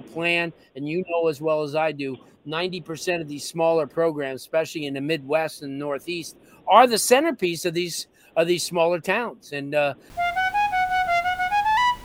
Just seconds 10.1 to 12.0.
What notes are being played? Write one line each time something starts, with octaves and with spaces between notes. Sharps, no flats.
F5
F#5
G#5
F#5
F#5
F5
F#5
F#5
G#5
A5
B5